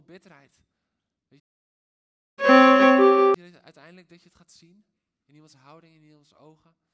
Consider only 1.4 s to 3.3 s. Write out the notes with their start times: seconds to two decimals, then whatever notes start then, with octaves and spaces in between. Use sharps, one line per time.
2.41 C4 C#5
2.98 G4